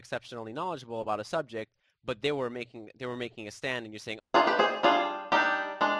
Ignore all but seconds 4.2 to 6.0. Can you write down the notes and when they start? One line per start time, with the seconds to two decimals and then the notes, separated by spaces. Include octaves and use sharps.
4.34 D#3 G3 D4 F4 G#4
4.47 G4 B4
4.59 G#4 C5
4.83 G3 D4 F4 G#4
5.32 G3 D4 D#4 G4
5.81 G#3 D4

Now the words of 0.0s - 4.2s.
exceptionally knowledgeable about a subject, but they were making they were making a stand, and you're saying,